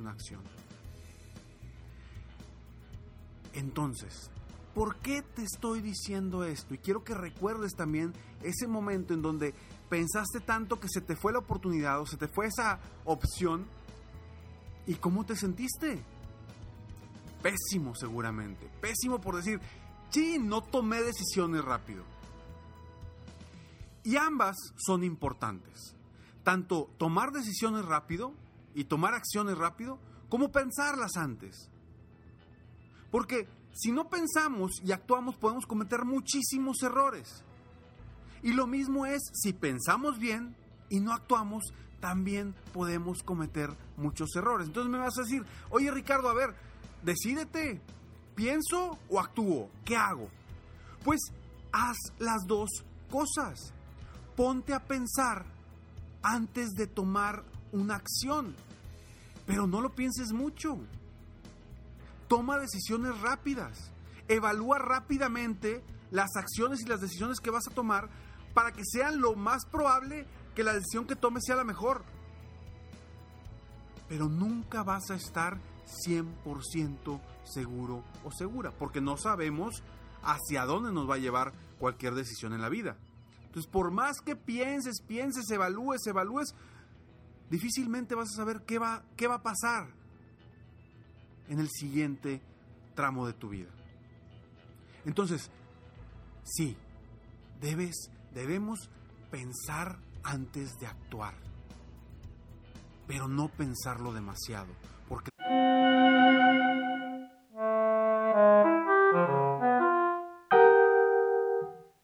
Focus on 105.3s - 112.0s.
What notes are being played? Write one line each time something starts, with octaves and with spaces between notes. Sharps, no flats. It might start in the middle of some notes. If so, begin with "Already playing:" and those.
C4 F#5
A3
G#3
E4
G4
F3
C#3
B3
F4
G4 A#4 F#5 G5 D#6 G6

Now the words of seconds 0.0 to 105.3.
una acción. Entonces, ¿por qué te estoy diciendo esto? Y quiero que recuerdes también ese momento en donde pensaste tanto que se te fue la oportunidad o se te fue esa opción y cómo te sentiste. Pésimo seguramente, pésimo por decir, sí, no tomé decisiones rápido. Y ambas son importantes. Tanto tomar decisiones rápido y tomar acciones rápido, como pensarlas antes. Porque si no pensamos y actuamos podemos cometer muchísimos errores. Y lo mismo es si pensamos bien y no actuamos, también podemos cometer muchos errores. Entonces me vas a decir, oye Ricardo, a ver, decídete, ¿pienso o actúo? ¿Qué hago? Pues haz las dos cosas ponte a pensar antes de tomar una acción. Pero no lo pienses mucho. Toma decisiones rápidas. Evalúa rápidamente las acciones y las decisiones que vas a tomar para que sean lo más probable que la decisión que tomes sea la mejor. Pero nunca vas a estar 100% seguro o segura, porque no sabemos hacia dónde nos va a llevar cualquier decisión en la vida. Entonces, por más que pienses, pienses, evalúes, evalúes, difícilmente vas a saber qué va, qué va a pasar en el siguiente tramo de tu vida. Entonces, sí, debes, debemos pensar antes de actuar, pero no pensarlo demasiado, porque